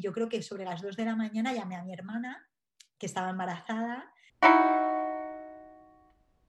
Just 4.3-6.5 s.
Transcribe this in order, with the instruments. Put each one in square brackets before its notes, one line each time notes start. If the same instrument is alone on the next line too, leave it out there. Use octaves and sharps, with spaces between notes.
[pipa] D#4 E4 F#4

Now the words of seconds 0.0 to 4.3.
yo creo que sobre las 2 de la mañana llamé a mi hermana que estaba embarazada